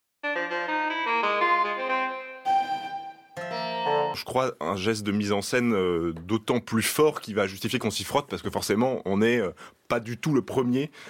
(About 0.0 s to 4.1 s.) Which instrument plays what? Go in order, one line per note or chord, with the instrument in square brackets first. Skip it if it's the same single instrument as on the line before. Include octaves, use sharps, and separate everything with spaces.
[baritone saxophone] D4
F3
F3
D#4
E4
A#3
G#3
F4
G#3
C4
C4
[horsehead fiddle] G5
[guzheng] F3 E5
[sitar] A#3
[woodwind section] D3